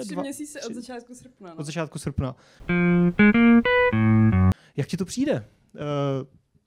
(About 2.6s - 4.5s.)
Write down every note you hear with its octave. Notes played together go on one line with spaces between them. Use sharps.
F3
G#3
A#3
B4
A2
F#2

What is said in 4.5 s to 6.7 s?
Jak ti to přijde? Uh,